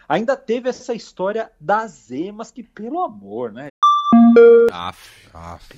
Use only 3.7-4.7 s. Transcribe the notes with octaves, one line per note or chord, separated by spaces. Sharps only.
D6
A#3
A#4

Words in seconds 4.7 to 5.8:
Aff. Aff.